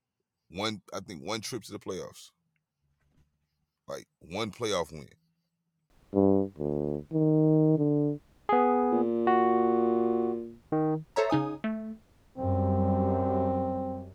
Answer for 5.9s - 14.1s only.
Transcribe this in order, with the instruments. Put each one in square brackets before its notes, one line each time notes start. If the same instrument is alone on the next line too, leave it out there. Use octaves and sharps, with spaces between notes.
[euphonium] G2
D2
D#3
D3
[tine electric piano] B3 G#4
[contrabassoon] A#2
[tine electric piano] F#4
D#3
[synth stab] A4 C5 C#5 E5 A#5
C#3 D#4 G#5 D#6
A3
[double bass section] F#2 G3 [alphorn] C4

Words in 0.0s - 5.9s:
One, I think one trip to the playoffs. Like one playoff win.